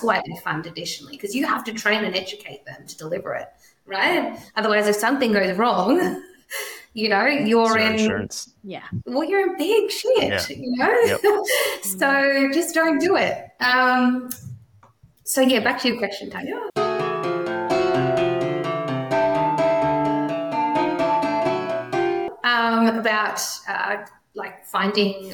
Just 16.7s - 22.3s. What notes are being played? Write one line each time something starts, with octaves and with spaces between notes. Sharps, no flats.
A3 F#4 G#4
E3
F3
A2
F3 E4 F#4
C3
F3
D3
E3
C3
G3 D4 E4
D#3
G3 D4 E4
D3
G#3
E3
A#3 D4
F3 D#4
E3 D4 E4
A2 D4 E4
F4
F#3 E4 F#4
B2
G3 F4 G4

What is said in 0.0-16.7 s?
why they fund additionally because you have to train and educate them to deliver it, right? Otherwise, if something goes wrong. you know, you're in insurance. Yeah. Well, you're in big shit, yeah. you know? Yep. so just don't do it. Um, so yeah, back to your question, Tanya,